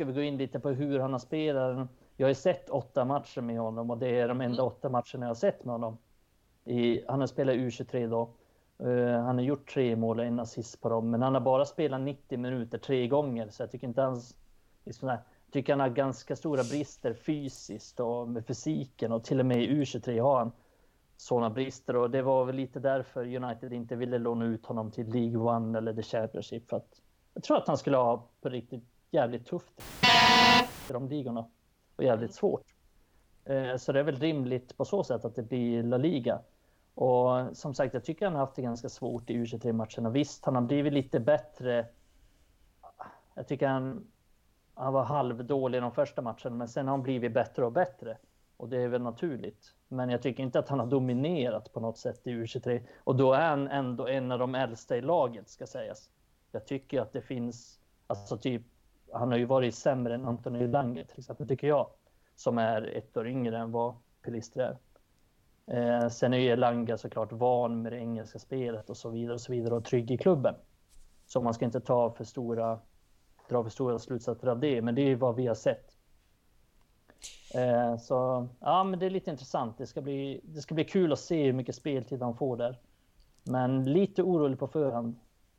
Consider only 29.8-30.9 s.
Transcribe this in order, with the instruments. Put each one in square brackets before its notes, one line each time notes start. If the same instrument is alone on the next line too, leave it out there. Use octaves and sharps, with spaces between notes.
[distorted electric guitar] A#3 B3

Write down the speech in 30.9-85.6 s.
i de ligorna och jävligt mm. svårt. Uh, så det är väl rimligt på så sätt att det blir La Liga. Och som sagt, jag tycker han har haft det ganska svårt i U23-matcherna. Visst, han har blivit lite bättre. Jag tycker han, han var halvdålig i de första matcherna, men sen har han blivit bättre och bättre. Och det är väl naturligt. Men jag tycker inte att han har dominerat på något sätt i U23. Och då är han ändå en av de äldsta i laget, ska sägas. Jag tycker att det finns, alltså typ, han har ju varit sämre än Anthony Lange till exempel, tycker jag. Som är ett år yngre än vad Pelistri är. Eh, sen är ju Elanga såklart van med det engelska spelet och så vidare och så vidare och trygg i klubben. Så man ska inte ta för stora, dra för stora slutsatser av det, men det är vad vi har sett. Eh, så ja, men det är lite intressant. Det ska, bli, det ska bli kul att se hur mycket speltid han får där. Men lite orolig på förhand,